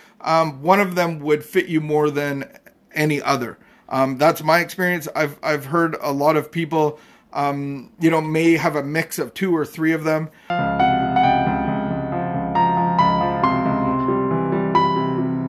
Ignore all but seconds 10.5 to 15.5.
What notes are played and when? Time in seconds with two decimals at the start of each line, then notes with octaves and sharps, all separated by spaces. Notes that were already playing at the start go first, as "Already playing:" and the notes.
Already playing: F3 F5
10.59 C#2
10.80 C3 F#5
11.02 C3
11.16 F#5
11.23 C#2 G5
11.46 C#2
11.68 C#2
11.90 C#2
12.12 F3
12.34 C#2
12.55 F3 A#5
12.77 F3
12.99 C#2 B5
13.21 F3
13.42 C3 C6
13.65 C#2
13.87 C3
14.08 G3
14.31 E3
14.52 G3
14.75 G3 B5
14.96 C3
15.18 C3